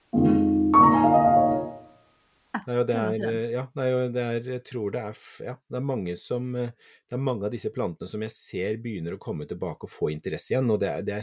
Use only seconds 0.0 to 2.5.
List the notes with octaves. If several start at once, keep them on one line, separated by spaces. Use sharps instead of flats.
F2 D#3 G#3 F4
C#6
A#2 A#3 D#4 A#5
G#5
F5
D#5
F5
C#5